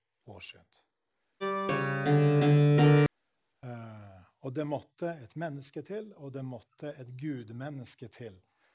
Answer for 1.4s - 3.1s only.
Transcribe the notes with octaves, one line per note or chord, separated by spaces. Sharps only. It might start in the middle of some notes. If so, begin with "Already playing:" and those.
Already playing: G3 D5
C#3 C#5
D3
D3
D3 A#4